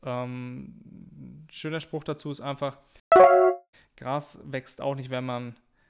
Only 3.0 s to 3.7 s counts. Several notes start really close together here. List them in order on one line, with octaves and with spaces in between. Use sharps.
E5 F#4 C#5 F5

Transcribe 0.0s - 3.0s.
Ähm, schöner Spruch dazu ist einfach,